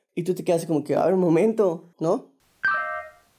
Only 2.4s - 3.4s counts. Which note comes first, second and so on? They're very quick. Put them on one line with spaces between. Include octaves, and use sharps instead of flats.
G6 D6 E6 D#5 F5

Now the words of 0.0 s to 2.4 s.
Y tú te quedas como que, a ver un momento, ¿no?